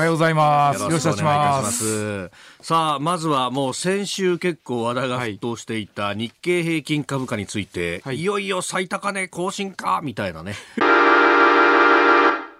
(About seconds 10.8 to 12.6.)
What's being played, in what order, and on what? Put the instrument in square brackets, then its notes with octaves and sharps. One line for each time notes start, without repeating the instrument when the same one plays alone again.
[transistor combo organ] D4 E4 F4 G4 G#4 A#4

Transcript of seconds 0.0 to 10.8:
おはようございます。よろしくお願いいたします。さあ、まずはもう先週結構話題が沸騰していた日経平均株価について、はい、いよいよ最高値更新かみたいなね、